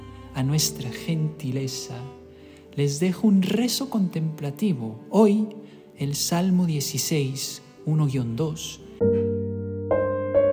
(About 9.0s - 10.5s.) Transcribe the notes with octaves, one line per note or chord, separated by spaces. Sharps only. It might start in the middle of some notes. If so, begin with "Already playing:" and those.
G2 G3 A#3 A#4
C5
C#5